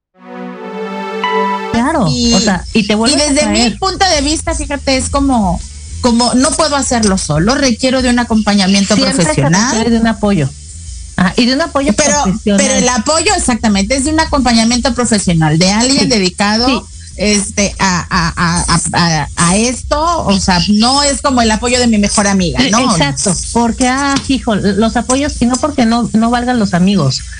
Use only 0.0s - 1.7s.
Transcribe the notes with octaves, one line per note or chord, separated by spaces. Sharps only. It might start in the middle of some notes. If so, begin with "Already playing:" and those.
F#3 B3
G3 A4
B5